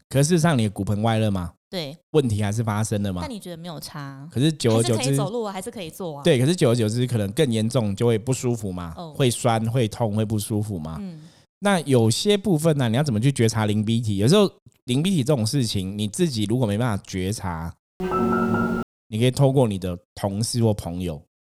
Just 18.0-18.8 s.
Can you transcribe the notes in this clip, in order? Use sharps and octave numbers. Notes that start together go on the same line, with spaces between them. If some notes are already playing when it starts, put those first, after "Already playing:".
Already playing: F#3
E6
A#2
F6
A#1
F6